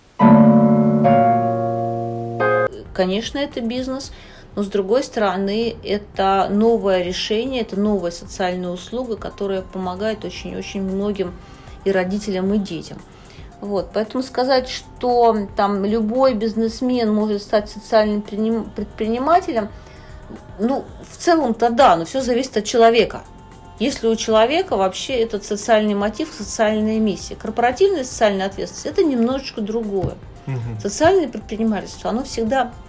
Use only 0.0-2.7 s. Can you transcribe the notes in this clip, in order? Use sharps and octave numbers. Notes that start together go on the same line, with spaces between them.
F#2 D3 A3 A#3 B5
A#2 F4 C#5 F5
G#4 C5 F#5 G#5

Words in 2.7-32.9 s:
конечно, это бизнес– но с другой стороны, это новое решение, это новая социальная услуга, которая помогает очень-очень многим и родителям, и детям. Вот, поэтому сказать, что там любой бизнесмен может стать социальным предпринимателем, ну, в целом-то да, но все зависит от человека. Если у человека вообще этот социальный мотив, социальная миссия. Корпоративная социальная ответственность– это немножечко другое. Угу. Социальное предпринимательство, оно всегда